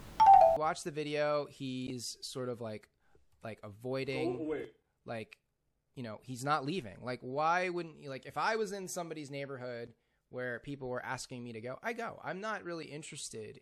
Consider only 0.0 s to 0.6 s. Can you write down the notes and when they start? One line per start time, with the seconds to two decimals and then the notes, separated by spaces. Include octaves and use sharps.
0.20 A5
0.26 G5
0.34 F#5
0.41 E5